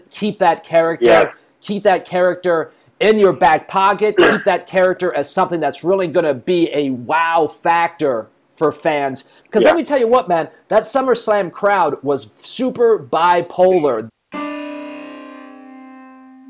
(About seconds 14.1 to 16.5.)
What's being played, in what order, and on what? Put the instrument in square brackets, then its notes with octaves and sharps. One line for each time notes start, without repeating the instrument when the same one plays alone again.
[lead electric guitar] C4 D#5 [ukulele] D4